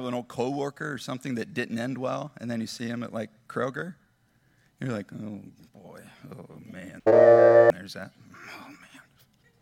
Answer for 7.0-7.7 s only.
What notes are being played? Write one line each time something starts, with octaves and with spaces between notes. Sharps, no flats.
A2
A#2 D#5
D5
C5
D5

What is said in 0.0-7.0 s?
with an old coworker or something that didn't end well, and then you see him at like Kroger? You're like, oh boy, oh man,